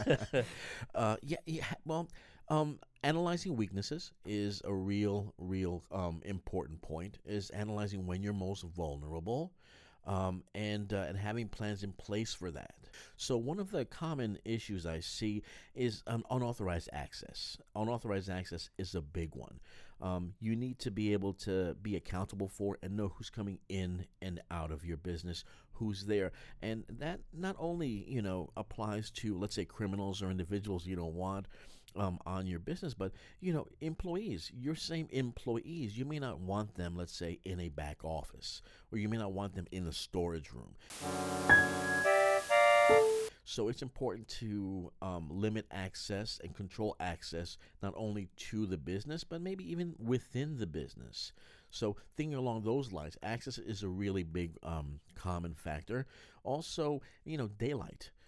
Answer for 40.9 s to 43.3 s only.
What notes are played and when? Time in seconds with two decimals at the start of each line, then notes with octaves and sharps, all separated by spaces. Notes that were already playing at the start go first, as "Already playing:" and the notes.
41.00 F#2 D3
41.49 G#6
42.05 G4 D5 E5
42.50 D5 F5 A#5
42.89 A4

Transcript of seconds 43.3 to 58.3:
So it's important to um, limit access and control access not only to the business, but maybe even within the business. So thinking along those lines, access is a really big um, common factor. Also, you know, daylight,